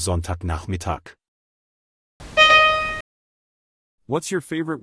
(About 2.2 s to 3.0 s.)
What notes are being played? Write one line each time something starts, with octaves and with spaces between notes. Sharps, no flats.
D#5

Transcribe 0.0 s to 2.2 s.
Sonntagnachmittag?